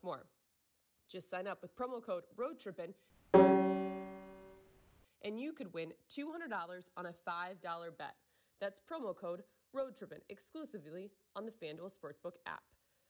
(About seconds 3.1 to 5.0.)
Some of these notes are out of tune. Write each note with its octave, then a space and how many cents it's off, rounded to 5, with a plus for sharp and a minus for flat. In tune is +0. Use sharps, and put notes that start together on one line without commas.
G3 -45 C#4 +0 G4 -15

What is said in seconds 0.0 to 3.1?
more. Just sign up with promo code ROADTRIPPIN